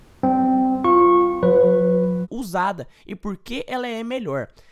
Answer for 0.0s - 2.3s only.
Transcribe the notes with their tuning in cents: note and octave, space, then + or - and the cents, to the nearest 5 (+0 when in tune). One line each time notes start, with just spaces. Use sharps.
G3 +0 C4 -10
F4 +0 C#6 -20
F#3 -45 B4 +0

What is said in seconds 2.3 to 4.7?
usada e por que ela é melhor.